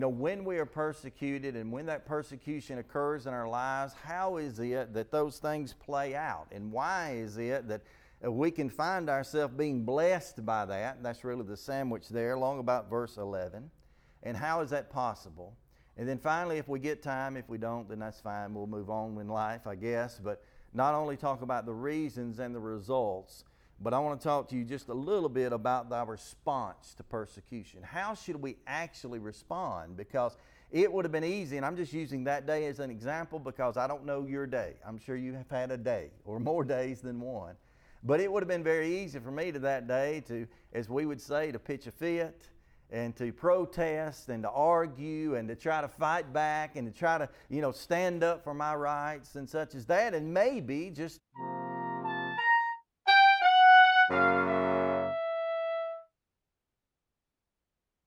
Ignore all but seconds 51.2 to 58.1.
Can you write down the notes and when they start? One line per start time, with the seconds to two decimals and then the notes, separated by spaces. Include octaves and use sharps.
51.35 C3 F3 A#3 A#5
52.04 A5
52.39 A#5
53.07 G5
53.42 F#5
54.11 F#2 C#3 F#3 A#3 F5
54.46 E5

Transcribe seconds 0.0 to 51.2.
know, when we are persecuted and when that persecution occurs in our lives, how is it that those things play out? And why is it that uh, we can find ourselves being blessed by that? That's really the sandwich there, along about verse 11. And how is that possible? And then finally, if we get time, if we don't, then that's fine. We'll move on in life, I guess. But not only talk about the reasons and the results, but I want to talk to you just a little bit about the response to persecution. How should we actually respond? Because it would have been easy, and I'm just using that day as an example because I don't know your day. I'm sure you have had a day or more days than one. But it would have been very easy for me to that day to, as we would say, to pitch a fit and to protest and to argue and to try to fight back and to try to, you know, stand up for my rights and such as that. And maybe, just